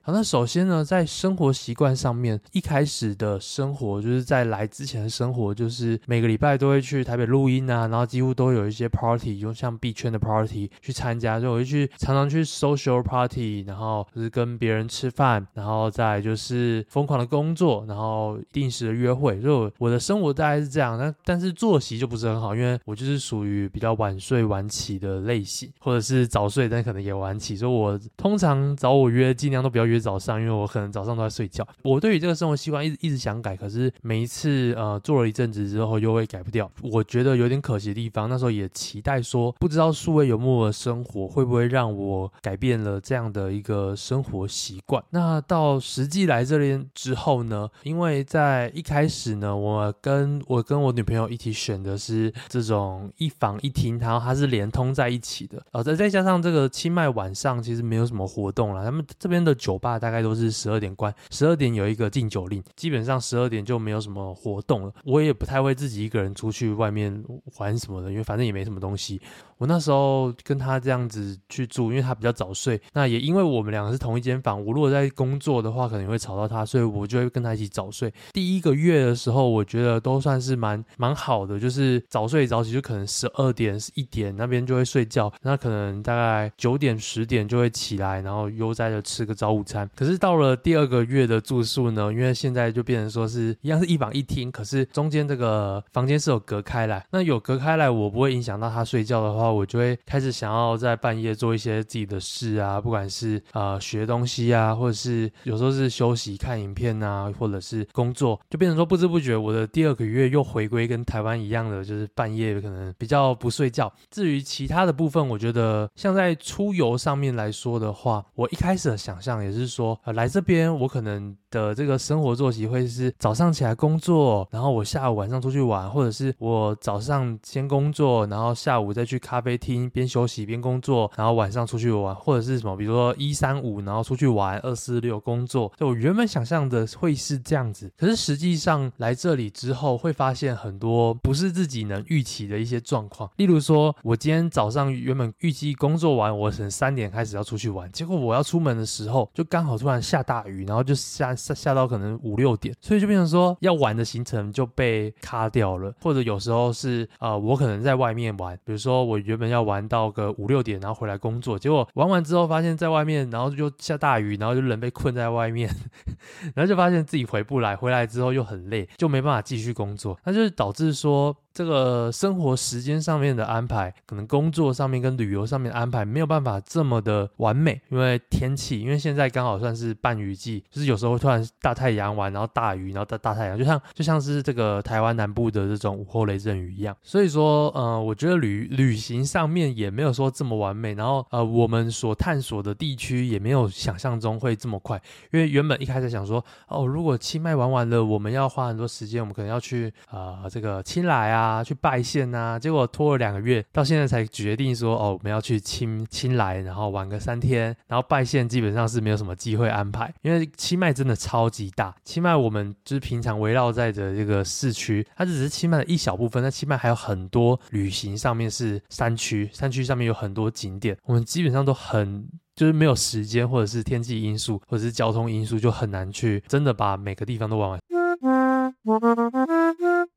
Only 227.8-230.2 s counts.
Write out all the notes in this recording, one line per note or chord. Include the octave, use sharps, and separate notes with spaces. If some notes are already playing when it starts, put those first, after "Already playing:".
F4
C4
A3
A#3
A#3
C4
E4
F4